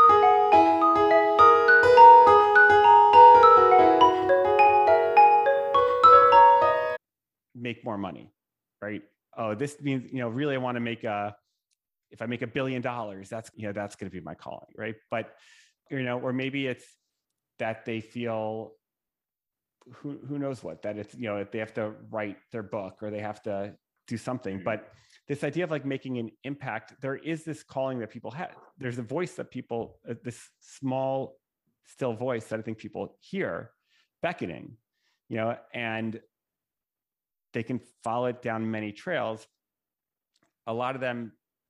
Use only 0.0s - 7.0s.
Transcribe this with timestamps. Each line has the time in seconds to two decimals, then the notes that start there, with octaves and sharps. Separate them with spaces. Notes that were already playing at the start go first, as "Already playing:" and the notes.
Already playing: A#4 D#6
0.09 G#4
0.23 F#5
0.52 E4 G#5
0.82 D#6
0.96 G#4
1.11 E5
1.39 A#4 D#6
1.68 F#6
1.83 B4
1.97 A#5
2.27 G#4 D#6
2.56 F#6
2.70 G#4
2.84 A#5
3.13 B4 A#5
3.35 A#4
3.43 E6
3.57 F#4
3.71 F#5
3.79 E4
4.01 F#4 B5
4.22 F#4
4.29 C#5
4.45 G#4
4.59 G#5
4.66 F#4
4.87 A#4 E5
5.17 G#5
5.46 C#5
5.74 B4 C#6
6.03 B4 E6
6.12 C#5
6.22 B4
6.32 C#5 A#5
6.61 D#5 D#6